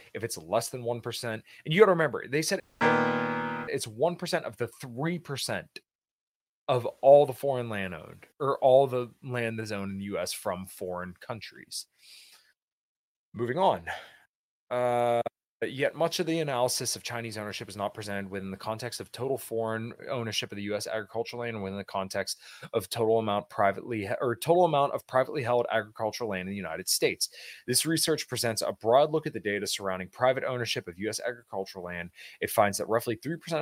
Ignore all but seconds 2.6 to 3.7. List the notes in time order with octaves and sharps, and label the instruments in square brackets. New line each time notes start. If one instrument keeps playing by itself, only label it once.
[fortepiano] A#2 D#3 A#3 B3